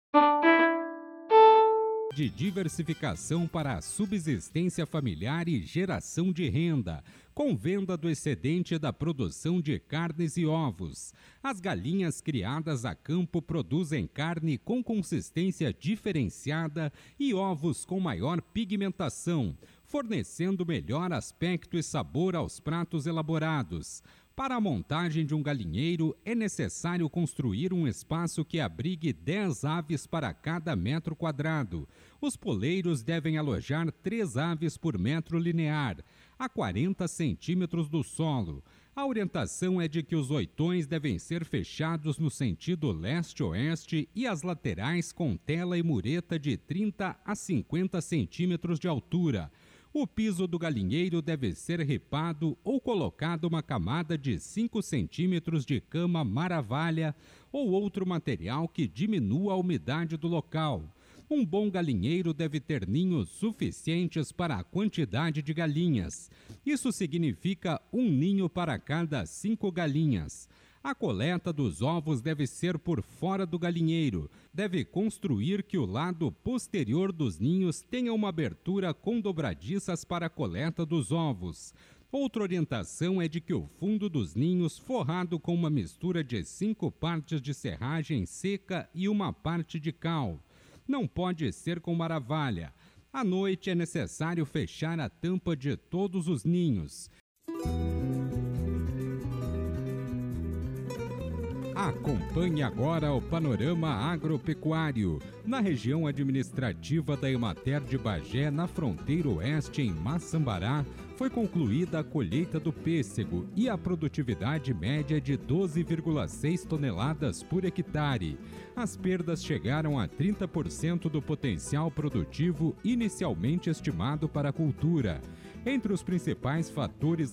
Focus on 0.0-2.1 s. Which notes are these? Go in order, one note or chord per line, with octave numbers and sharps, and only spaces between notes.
D4
E4
A4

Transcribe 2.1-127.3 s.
de diversificação para a subsistência familiar e geração de renda, com venda do excedente da produção de carnes e ovos. As galinhas criadas a campo produzem carne com consistência diferenciada e ovos com maior pigmentação, fornecendo melhor aspecto e sabor aos pratos elaborados. Para a montagem de um galinheiro, é necessário construir um espaço que abrigue 10 aves para cada metro quadrado. Os poleiros devem alojar 3 aves por metro linear, a 40 centímetros do solo. A orientação é de que os oitões devem ser fechados no sentido leste-oeste e as laterais com tela e mureta de 30 a 50 centímetros de altura. O piso do galinheiro deve ser ripado ou colocado uma camada de 5 centímetros de cama maravalha ou outro material que diminua a umidade do local. Um bom galinheiro deve ter ninhos suficientes para a quantidade de galinhas. Isso significa um ninho para cada cinco galinhas. A coleta dos ovos deve ser por fora do galinheiro. Deve construir que o lado posterior dos ninhos tenha uma abertura com dobradiças para a coleta dos ovos. Outra orientação é de que o fundo dos ninhos, forrado com uma mistura de cinco partes de serragem seca e uma parte de cal. Não pode ser com maravalha. À noite é necessário fechar a tampa de todos os ninhos. Acompanhe agora o panorama agropecuário. Na região administrativa da Emater de Bagé, na fronteira oeste, em Maçambará, foi concluída a colheita do pêssego e a produtividade média de 12,6 toneladas por hectare. As perdas chegaram a 30% do potencial produtivo inicialmente estimado para a cultura. Entre os principais fatores